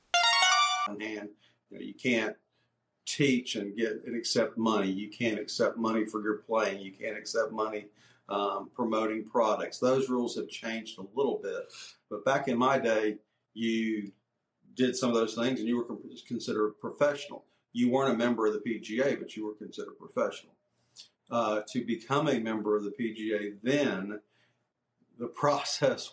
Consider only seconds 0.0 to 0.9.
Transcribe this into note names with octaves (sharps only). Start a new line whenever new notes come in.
F5
A#5
C#6
F#5
D6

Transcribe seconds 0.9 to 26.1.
in hand, you know, you can't teach and get and accept money. You can't accept money for your playing. You can't accept money um, promoting products. Those rules have changed a little bit. But back in my day, you did some of those things and you were considered professional. You weren't a member of the PGA, but you were considered professional. Uh, to become a member of the PGA, then the process